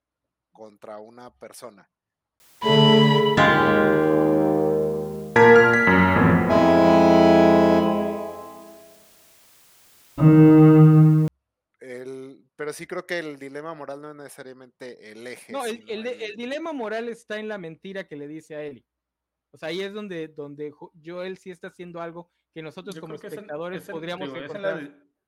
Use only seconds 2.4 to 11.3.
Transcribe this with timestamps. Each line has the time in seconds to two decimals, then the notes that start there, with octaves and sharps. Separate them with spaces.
2.64 D3 A3 G#4 B5
3.37 D#2 G#3 F4 G4
5.36 A#2 A#4 A5 G#6 B6
5.56 F6
5.73 B6
5.87 F#2
6.15 A1 F2 B3
6.49 F2 G#3 E4 G#5
10.18 D#3